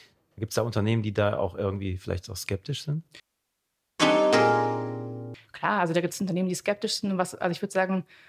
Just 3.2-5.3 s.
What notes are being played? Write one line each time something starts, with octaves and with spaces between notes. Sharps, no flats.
G3 C4 D4 D#4 B4 C#5
A#2 C4 G#4 A#4